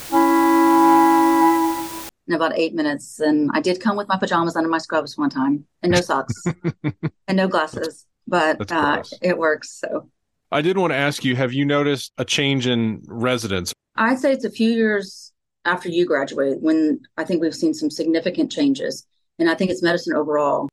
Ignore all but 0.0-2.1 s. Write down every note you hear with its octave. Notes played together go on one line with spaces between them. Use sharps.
C#4 E4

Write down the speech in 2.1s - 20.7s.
in about eight minutes. And I did come with my pajamas under my scrubs one time and no socks and no glasses, but uh, it works. So I did want to ask you have you noticed a change in residents? I'd say it's a few years after you graduate when I think we've seen some significant changes. And I think it's medicine overall.